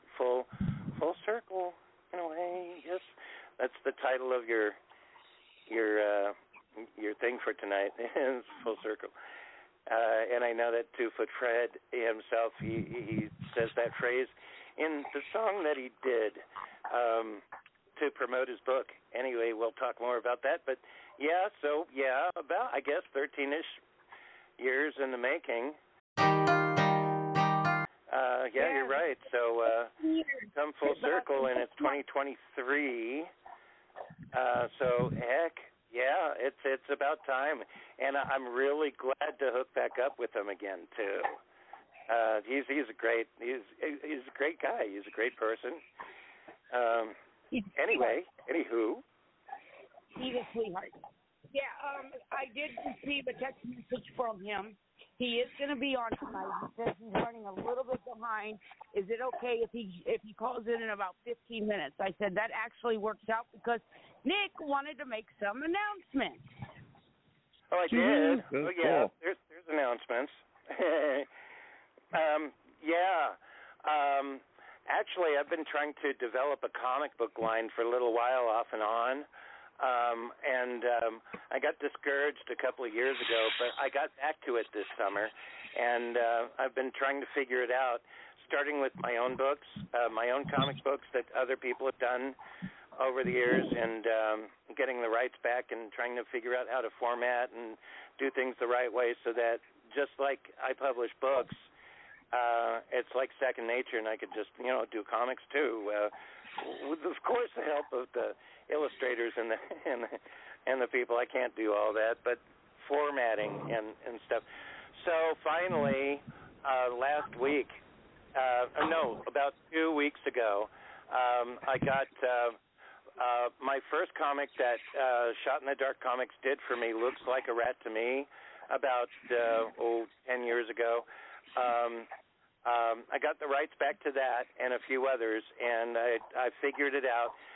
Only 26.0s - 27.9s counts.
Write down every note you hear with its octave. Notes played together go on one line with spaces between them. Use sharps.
D#3 G3 D#4 G4
F4
D#3 G3 D#4
D#3 G3 D#4 G4
F4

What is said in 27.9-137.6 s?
Uh, yeah, Yeah. you're right. So uh, come full circle, and it's 2023. Uh, so heck, yeah, it's it's about time, and I'm really glad to hook back up with him again too. Uh, he's he's a great he's he's a great guy. He's a great person. Um, anyway, anywho, He's a sweetheart. Yeah, um, I did receive a text message from him. He is going to be on tonight. He says he's running a little bit behind. Is it okay if he if he calls in in about 15 minutes? I said that actually works out because Nick wanted to make some announcements. oh I did. Oh yeah, cool. there's there's announcements. um, yeah. Um, actually, I've been trying to develop a comic book line for a little while, off and on. Um, and um, I got discouraged a couple of years ago, but I got back to it this summer, and uh, I've been trying to figure it out. Starting with my own books, uh, my own comic books that other people have done over the years, and um, getting the rights back, and trying to figure out how to format and do things the right way, so that just like I publish books, uh, it's like second nature, and I could just you know do comics too. Uh, with of course the help of the illustrators and the and the, and the people. I can't do all that, but formatting and and stuff. So finally, uh, last week, uh, no, about two weeks ago, um, I got uh, uh, my first comic that uh, Shot in the Dark Comics did for me. Looks like a rat to me. About uh, oh ten years ago. Um, um, I got the rights back to that and a few others, and I, I figured it out.